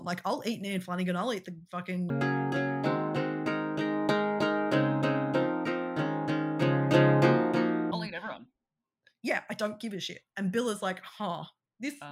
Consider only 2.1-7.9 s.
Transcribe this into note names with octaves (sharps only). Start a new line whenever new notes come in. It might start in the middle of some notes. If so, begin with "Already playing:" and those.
Already playing: C#3 A#3
F#3 C#4 G#4
F#3 C#4 G#4
D#3 G#3 C4 F#4
D#3 G#3 C4 F#4
G#3 D#4 A#4
G#3 D#4 A#4
G#3 D#4 A#4
G#3 D#4 A#4
C#3 G#3 C4 D#4
C#3 G#3 C4 D#4
F3 C4 D#4 A#4
F3 C4 D#4 A#4
D#3 G#3 C#4
D#3 G#3 C#4
C#3 F3 G#3 D#4
C#3 F3 G#3 D#4
F3 A#3 D#4 F#4
F3 A#3 D#4 F#4